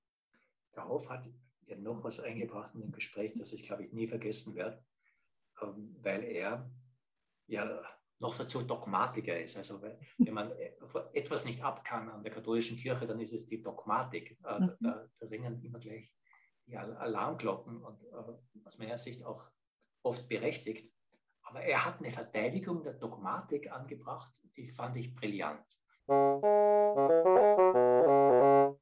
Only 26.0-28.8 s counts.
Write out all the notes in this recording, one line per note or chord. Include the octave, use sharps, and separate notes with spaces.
C#3
G#3
C#3
E3
F#3
B3
G#3
F#3
B2
E3
C#3
B2
C#3